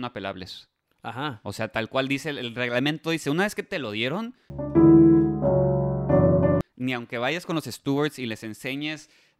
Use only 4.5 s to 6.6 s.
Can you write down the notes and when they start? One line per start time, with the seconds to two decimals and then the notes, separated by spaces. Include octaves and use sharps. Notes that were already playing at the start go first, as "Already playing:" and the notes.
Already playing: C#2 C#3
4.58 D4
4.75 D2 D3 E3 G#3 E4
5.42 C#2 C#3 F#3
6.09 F#1 E2 B2 F#3 D4
6.43 D4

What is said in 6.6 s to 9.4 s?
ni aunque vayas con los stewards y les enseñes